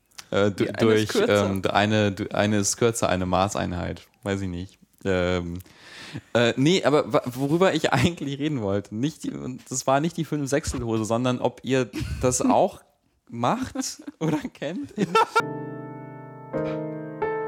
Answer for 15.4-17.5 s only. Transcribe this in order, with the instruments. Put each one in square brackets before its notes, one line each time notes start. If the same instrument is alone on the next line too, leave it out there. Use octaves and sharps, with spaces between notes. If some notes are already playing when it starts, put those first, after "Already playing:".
Already playing: [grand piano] C3 D#3 A3 D4 [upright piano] A4
[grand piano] D#3 A3 D#4 A#4 [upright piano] C5
[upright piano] A4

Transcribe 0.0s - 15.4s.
Äh, du, eine durch ähm, eine, du- eine ist kürzer, eine Maßeinheit. Weiß ich nicht. Ähm, äh, nee, aber worüber ich eigentlich reden wollte, nicht die, das war nicht die 5 Sechstelhose, sondern ob ihr das auch macht oder kennt in,